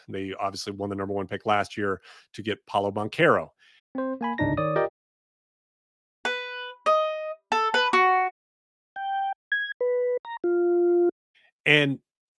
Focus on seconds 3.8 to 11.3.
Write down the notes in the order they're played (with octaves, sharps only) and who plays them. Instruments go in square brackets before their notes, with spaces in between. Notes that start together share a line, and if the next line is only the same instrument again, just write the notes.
[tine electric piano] C4 C5
A#3 G#5 B5
G1 C#2 G#2 D4 D#4 A#6
D#3 C#5 D5 D#6
F4 G4 A#4 D5 D#5 G5
[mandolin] B4
D#5
A4
B4
F#4
[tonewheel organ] G5
G#6
B4
A#5
F4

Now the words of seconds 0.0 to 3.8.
They obviously won the number one pick last year to get Paolo Banchero.